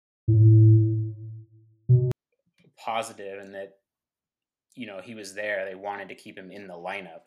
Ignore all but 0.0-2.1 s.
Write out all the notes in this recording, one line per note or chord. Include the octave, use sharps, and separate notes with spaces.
A2
B2